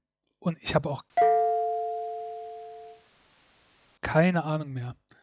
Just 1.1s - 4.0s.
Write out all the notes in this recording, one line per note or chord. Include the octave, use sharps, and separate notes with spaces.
A4 F5